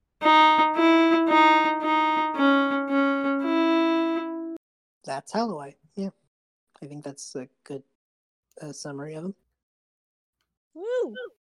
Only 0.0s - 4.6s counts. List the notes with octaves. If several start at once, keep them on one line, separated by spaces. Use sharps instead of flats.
D#4
E4
D#4
D#4
C#4
C#4
E4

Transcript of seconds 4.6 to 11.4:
that's Halloway. Yeah, I think that's a good uh, summary of them. Woo!